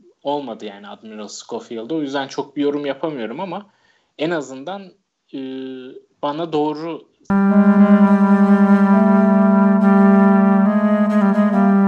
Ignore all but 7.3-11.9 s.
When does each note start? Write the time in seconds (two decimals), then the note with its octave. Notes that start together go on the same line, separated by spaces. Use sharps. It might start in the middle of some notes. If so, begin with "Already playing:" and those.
Already playing: G3
7.50 G#3
7.78 G#3
8.07 G#3
8.94 A3
9.81 G3
10.66 G#3
11.10 G#3
11.21 G3
11.34 G#3
11.52 G3 A#3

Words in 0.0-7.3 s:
olmadı yani Admiral Schofield'ı. O yüzden çok bir yorum yapamıyorum ama en azından e, bana doğru